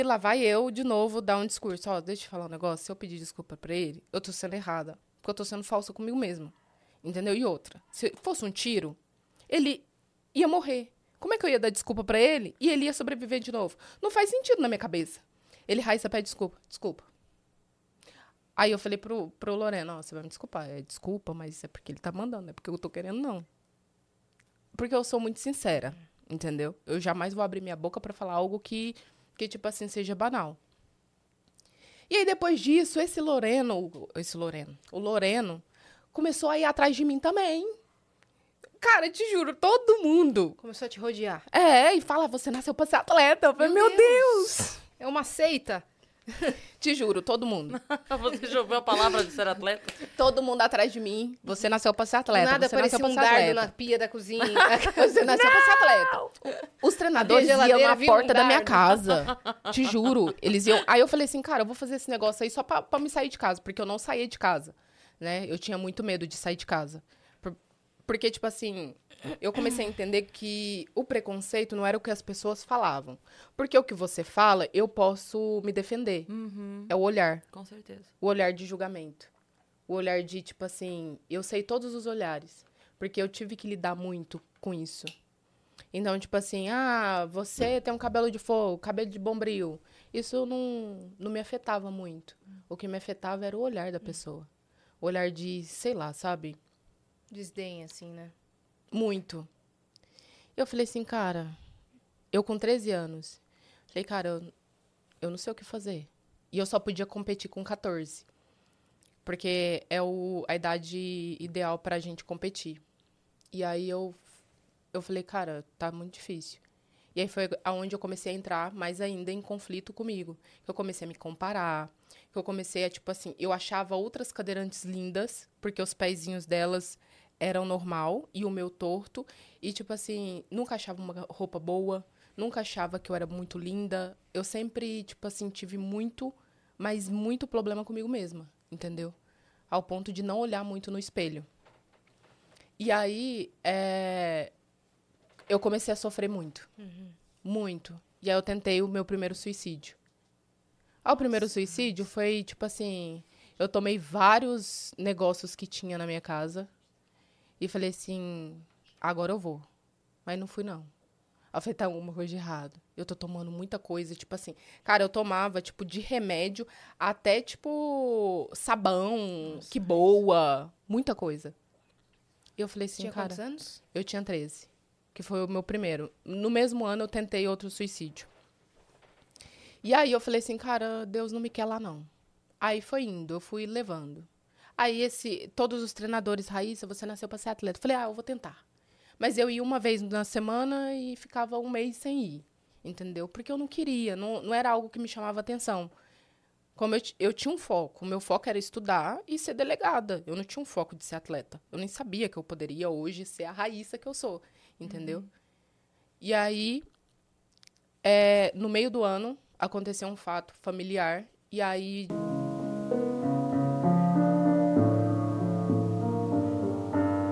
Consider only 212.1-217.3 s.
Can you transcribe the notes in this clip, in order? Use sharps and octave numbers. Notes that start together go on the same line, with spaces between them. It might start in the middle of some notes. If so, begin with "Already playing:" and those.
Already playing: C#3 E3 G#3
C#3
G#3
B3
C#3
C#3
F3
D4
D4
A2
D4
F3
A2
A#3
G2
G3
G2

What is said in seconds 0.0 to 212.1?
lá vai eu de novo dar um discurso. Ó, deixa eu te falar um negócio. Se eu pedir desculpa pra ele, eu tô sendo errada. porque eu tô sendo falsa comigo mesmo. Entendeu? E outra, se fosse um tiro, ele ia morrer. Como é que eu ia dar desculpa pra ele e ele ia sobreviver de novo? Não faz sentido na minha cabeça. Ele, Raíssa, pede desculpa. Desculpa. Aí eu falei pro, pro Lorena, ó, você vai me desculpar. É desculpa, mas é porque ele tá mandando, não é porque eu tô querendo, não. Porque eu sou muito sincera, entendeu? Eu jamais vou abrir minha boca pra falar algo que, que tipo assim, seja banal. E aí, depois disso, esse Loreno, esse Loreno, o Loreno, começou a ir atrás de mim também. Cara, te juro, todo mundo. Começou a te rodear. É, e fala, você nasceu pra ser atleta. Eu falei, meu, Meu Deus. É uma seita. Te juro, todo mundo. Você já ouviu a palavra de ser atleta? todo mundo atrás de mim. Você nasceu pra ser atleta. nada você parecia um dardo atleta. na pia da cozinha. Você nasceu pra ser atleta. Os treinadores iam na vira um porta da minha casa. Te juro. Eles iam. Aí eu falei assim, cara, eu vou fazer esse negócio aí só pra, pra me sair de casa, porque eu não saía de casa. Né? Eu tinha muito medo de sair de casa. Por- Porque, tipo assim, eu comecei a entender que o preconceito não era o que as pessoas falavam. Porque o que você fala, eu posso me defender. É o olhar. Com certeza. O olhar de julgamento. O olhar de, tipo assim, eu sei todos os olhares. Porque eu tive que lidar muito com isso. Então, tipo assim, ah, você tem um cabelo de fogo, cabelo de bombril. Isso não, não me afetava muito. O que me afetava era o olhar da pessoa. O olhar de, sei lá, sabe? Desdém, assim, né? Muito. Eu falei assim, cara, eu com 13 anos. Falei, cara, eu, eu não sei o que fazer. E eu só podia competir com 14. Porque é o, a idade ideal pra gente competir. E aí eu, eu falei, cara, tá muito difícil. E aí foi aonde eu comecei a entrar mais ainda em conflito comigo. Que eu comecei a me comparar. Que eu comecei a, tipo assim, eu achava outras cadeirantes lindas, porque os pezinhos delas eram normal e o meu torto. E, tipo assim, nunca achava uma roupa boa, nunca achava que eu era muito linda. Eu sempre, tipo assim, tive muito, mas muito problema comigo mesma, entendeu? Ao ponto de não olhar muito no espelho. E aí, é, eu comecei a sofrer muito. Muito. E aí eu tentei o meu primeiro suicídio. O primeiro suicídio foi, tipo assim, eu tomei vários negócios que tinha na minha casa e falei assim, agora eu vou. Mas não fui, não. Eu falei, tá alguma coisa de errado. Eu tô tomando muita coisa, tipo assim. Cara, eu tomava, tipo, de remédio até, tipo, sabão, que boa, muita coisa. E eu falei assim, Tinha cara. quantos anos? Eu tinha 13, que foi o meu primeiro. No mesmo ano eu tentei outro suicídio. E aí eu falei assim, cara, Deus não me quer lá não. Aí foi indo, eu fui levando. Aí esse, todos os treinadores, Raíssa, você nasceu para ser atleta. Eu falei, ah, eu vou tentar. Mas eu ia uma vez na semana e ficava um mês sem ir, entendeu? Porque eu não queria, não, não era algo que me chamava atenção. Como eu, eu tinha um foco, o meu foco era estudar e ser delegada. Eu não tinha um foco de ser atleta. Eu nem sabia que eu poderia hoje ser a Raíssa que eu sou, entendeu? E aí, é, no meio do ano, aconteceu um fato familiar. E aí,